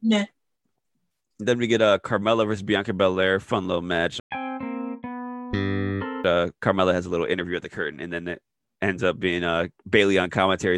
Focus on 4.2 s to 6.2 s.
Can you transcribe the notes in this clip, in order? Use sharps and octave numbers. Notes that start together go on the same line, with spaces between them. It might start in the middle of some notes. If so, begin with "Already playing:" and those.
C4 G5 G#5
A#3 C4
B3
G2
C4 A4 A#4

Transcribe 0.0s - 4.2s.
Nah. Then we get uh Carmella versus Bianca Belair, fun little match.